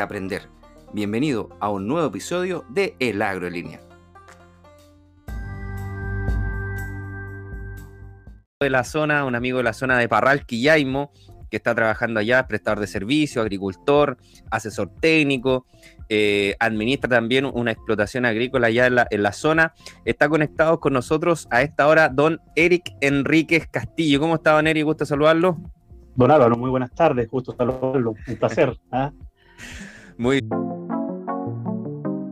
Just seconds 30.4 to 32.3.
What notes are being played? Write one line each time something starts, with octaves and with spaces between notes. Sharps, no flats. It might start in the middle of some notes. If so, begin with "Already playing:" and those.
Already playing: A2
F3 A3 C4 F4
F3
A#3 C#4 E4
F#3
A#3 C#4 F#4
A#2
F#3 A3
D3
G3 C4 D#4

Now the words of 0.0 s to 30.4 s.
aprender. Bienvenido a un nuevo episodio de El Agro en Línea. De la zona, un amigo de la zona de Parral, Quillaimo, que está trabajando allá, prestador de servicio, agricultor, asesor técnico, eh, administra también una explotación agrícola allá en la, zona. Está conectado con nosotros a esta hora don Eric Enríquez Castillo. ¿Cómo está, don Eric? ¿Gusta saludarlo? Don Álvaro, muy buenas tardes, gusto saludarlo, un placer. ¿ah? Muy